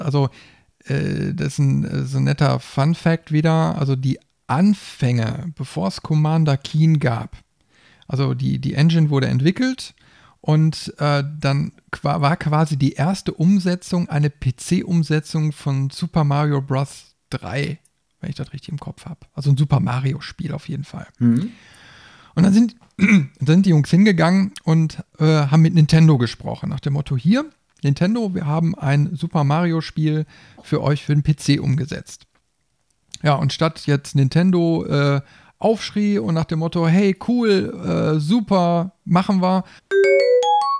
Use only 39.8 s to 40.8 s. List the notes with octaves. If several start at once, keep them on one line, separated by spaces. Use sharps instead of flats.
G4
C#5
B4
G#5
C#6